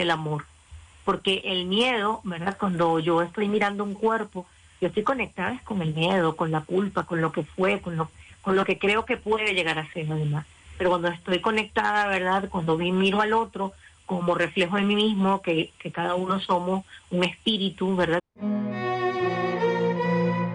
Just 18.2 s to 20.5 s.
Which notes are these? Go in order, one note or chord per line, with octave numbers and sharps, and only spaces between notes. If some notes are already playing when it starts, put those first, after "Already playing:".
B2 G#3
F#4
A#2 F3
A#4
A#2 F3 B4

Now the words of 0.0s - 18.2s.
el amor. Porque el miedo, ¿verdad? Cuando yo estoy mirando un cuerpo, yo estoy conectada con el miedo, con la culpa, con lo que fue, con lo, con lo que creo que puede llegar a ser además. Pero cuando estoy conectada, ¿verdad? Cuando miro al otro como reflejo de mí mismo, que, que cada uno somos un espíritu, ¿verdad?